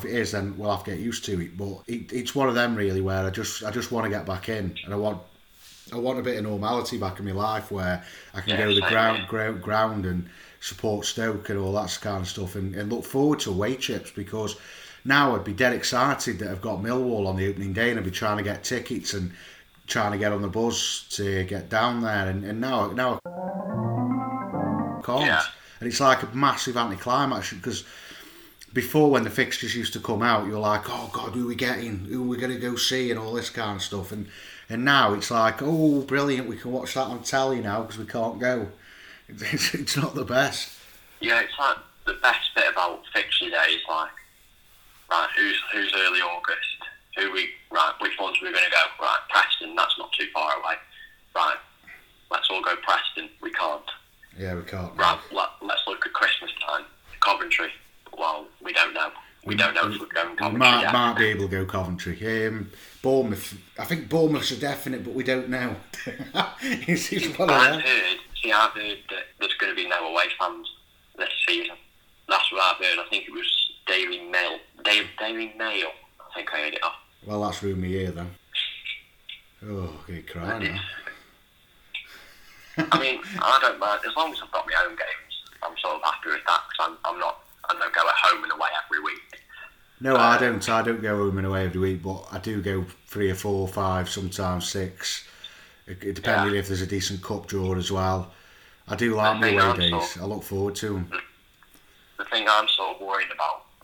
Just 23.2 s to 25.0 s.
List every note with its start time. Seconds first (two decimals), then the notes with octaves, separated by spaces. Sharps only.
23.25 F3
23.37 F#3
23.48 G3
23.60 G#3
23.70 A#2 F3 A3
23.83 A#3
23.97 B3
24.11 C4
24.21 C4
24.32 C4
24.41 G3
24.52 G2 D3 F3
24.59 G#3
24.66 A3
24.79 A#3